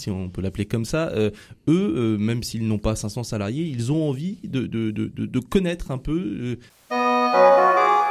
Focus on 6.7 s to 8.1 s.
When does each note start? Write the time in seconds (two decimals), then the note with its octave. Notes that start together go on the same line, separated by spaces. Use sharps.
6.91 B3 D#5
7.33 F#3 C#4 B4
7.57 F4 F#4
7.76 G#4 D6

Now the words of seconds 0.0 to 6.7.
si on peut l'appeler comme ça, eux, même s'ils n'ont pas 500 salariés, ils ont envie de, de, connaître un peu